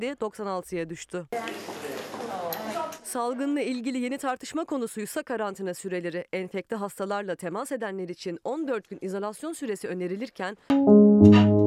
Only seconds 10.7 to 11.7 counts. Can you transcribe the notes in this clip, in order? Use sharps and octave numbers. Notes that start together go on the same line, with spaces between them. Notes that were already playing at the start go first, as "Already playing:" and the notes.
Already playing: C#4
G#3
G#2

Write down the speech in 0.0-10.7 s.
96'ya düştü. Salgınla ilgili yeni tartışma konusuysa karantina süreleri. Enfekte hastalarla temas edenler için 14 gün izolasyon süresi önerilirken